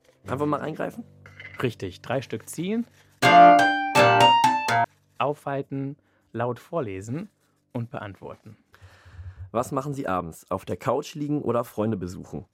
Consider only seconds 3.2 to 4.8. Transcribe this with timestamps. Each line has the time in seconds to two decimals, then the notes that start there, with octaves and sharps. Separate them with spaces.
3.22 F3 A3 D4 F5
3.59 G5
3.95 A#2 G3 D4 A5
4.20 A#5
4.44 A5
4.68 A#2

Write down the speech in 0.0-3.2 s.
Einfach mal reingreifen? Richtig. Drei Stück ziehen,